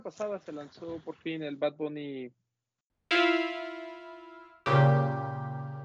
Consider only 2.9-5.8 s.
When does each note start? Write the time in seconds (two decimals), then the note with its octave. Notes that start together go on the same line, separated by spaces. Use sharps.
3.11 E4 F4 F5
4.66 A#2 C#3 G4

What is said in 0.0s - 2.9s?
pasada se lanzó por fin el Bad Bunny